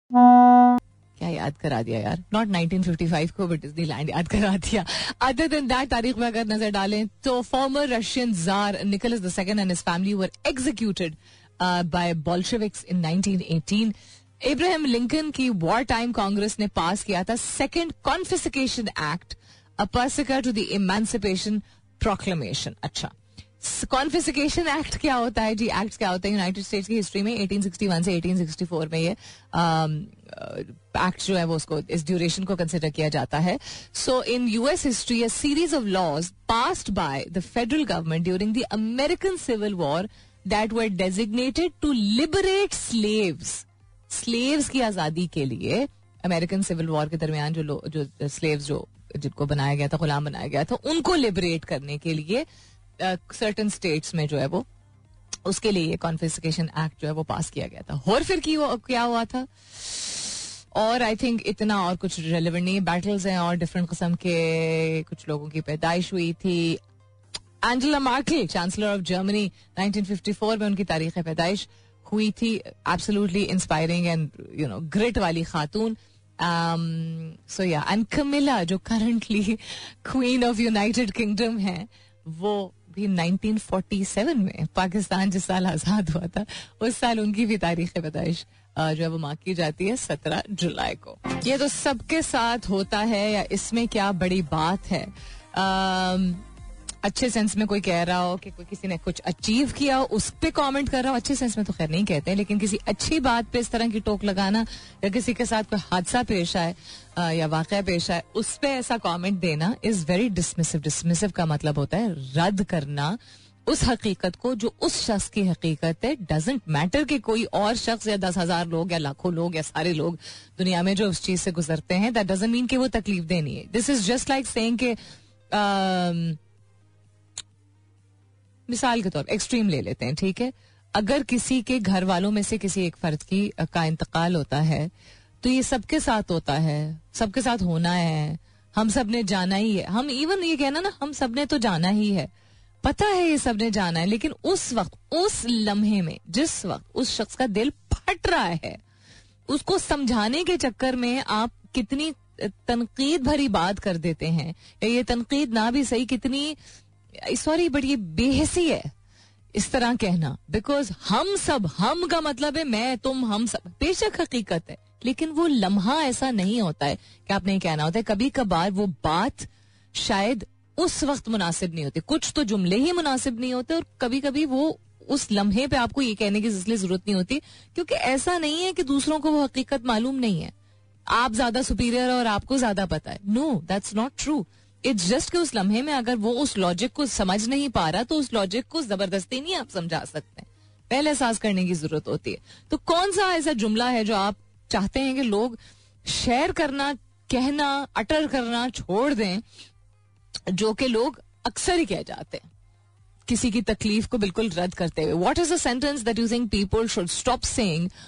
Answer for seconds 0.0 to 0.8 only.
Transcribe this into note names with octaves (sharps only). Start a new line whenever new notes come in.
B3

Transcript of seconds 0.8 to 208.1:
क्या याद करा दिया यार? नॉट 1955 को बट डिज्नीलैंड याद करा दिया। अदर देन दैट तारीख में अगर नज़र डालें तो former Russian tsar Nicholas the second and his family were executed by Bolsheviks in 1918 Abraham Lincoln की वॉर टाइम कांग्रेस ने पास किया था Second Confiscation Act a precursor to the Emancipation Proclamation अच्छा। कॉन्फिसिकेशन एक्ट क्या होता है? जी एक्ट क्या होता है? यूनाइटेड स्टेट्स की हिस्ट्री में 1861 से 1864 में ये एक्ट जो है वो उसको, इस ड्यूरेशन को कंसिडर किया जाता है। So in US history a series of laws passed by the federal government during the American Civil War that were designated to liberate slaves slaves की आज़ादी के लिए अमेरिकन सिविल वॉर के दरमियान जो जो स्लेव्स जो, जिनको बनाया गया था, गुलाम बनाया गया था, उनको लिबरेट करने के लिए सर्टन स्टेट्स में जो है वो, उसके लिए कॉन्फिस्केशन एक्ट जो है वो पास किया गया था। और फिर की क्या हुआ था? और आई थिंक इतना और कुछ रेलिवेंट नहीं बैटल्स हैं और डिफरेंट किस्म के कुछ लोगों की पैदाइश हुई थी। Angela Merkel chancellor of Germany 1954 में उनकी तारीख पैदाइश हुई थी। Absolutely inspiring and you know grit वाली खातून। सो या एंड कमिला जो currently queen of United Kingdom है, वो भी 1947 में पाकिस्तान जिस साल आज़ाद हुआ था, उस साल उनकी भी तारीख पैदाइश जो वो मार्क की जाती है सत्रह जुलाई को। ये तो सबके साथ होता है या इसमें क्या बड़ी बात है? अच्छे सेंस में कोई कह रहा हो कि कोई किसी ने कुछ अचीव किया हो, उस पर कॉमेंट कर रहा हो, अच्छे सेंस में तो खैर नहीं कहते हैं, लेकिन किसी अच्छी बात पे इस तरह की टोक लगाना, या किसी के साथ कोई हादसा पेश आए या वाक़ पेश आए, उस पर ऐसा कॉमेंट देना इज़ वेरी डिसमिसिव डिसमिसिव का मतलब होता है रद्द करना उस हकीकत को जो उस शख्स की हकीकत है। डजेंट मैटर कि कोई और शख्स या दस हज़ार लोग या लाखों लोग या सारे लोग दुनिया में जो उस चीज़ से गुजरते हैं दैट डजेंट मीन कि वो तकलीफ़ देनी है। This is just like saying मिसाल के तौर पर एक्सट्रीम ले लेते हैं, ठीक है? अगर किसी के घर वालों में से किसी एक फर्द की का इंतकाल होता है तो ये सबके साथ होता है, सबके साथ होना है, हम सबने जाना ही है। हम इवन ये कहना ना, हम सबने तो जाना ही है। पता है ये सबने जाना है, लेकिन उस वक्त, उस लम्हे में, जिस वक्त उस शख्स का दिल फट रहा है, उसको समझाने के चक्कर में आप कितनी तनकीद भरी बात कर देते हैं। या ये तनकीद ना भी सही, कितनी सॉरी बट ये बेहसी है इस तरह कहना। बिकॉज़ हम सब, हम का मतलब है मैं, तुम, हम सब। बेशक हकीकत है, लेकिन वो लम्हा ऐसा नहीं होता है कि आपने ये कहना होता है। कभी कभार वो बात शायद उस वक्त मुनासिब नहीं होती। कुछ तो जुमले ही मुनासिब नहीं होते और कभी कभी वो उस लम्हे पे आपको ये कहने की इसलिए ज़रूरत नहीं होती, क्योंकि ऐसा नहीं है कि दूसरों को वो हकीकत मालूम नहीं है। आप ज़्यादा सुपीरियर और आपको ज़्यादा पता है। No that's not true it's just कि उस लम्हे में अगर वो उस लॉजिक को समझ नहीं पा रहा तो उस लॉजिक को ज़बरदस्ती नहीं आप समझा सकते। पहले एहसास करने की ज़रूरत होती है। तो कौन सा ऐसा जुमला है जो आप चाहते हैं कि लोग शेयर करना, कहना, अटर करना छोड़ दें, जो कि लोग अक्सर ही कह जाते हैं? किसी की तकलीफ़ को बिल्कुल रद्द करते हुए। What is a that you think people should stop saying